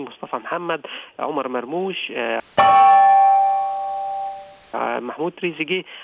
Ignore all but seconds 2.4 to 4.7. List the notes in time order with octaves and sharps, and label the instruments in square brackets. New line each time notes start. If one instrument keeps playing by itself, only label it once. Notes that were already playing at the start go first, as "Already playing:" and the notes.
[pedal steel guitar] D5 G5 C#6 E6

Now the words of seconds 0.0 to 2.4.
مصطفى محمد عمر مرموش